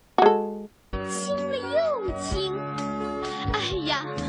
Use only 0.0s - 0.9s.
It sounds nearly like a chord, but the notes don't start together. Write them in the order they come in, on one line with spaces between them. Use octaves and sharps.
F#4 G#3 A4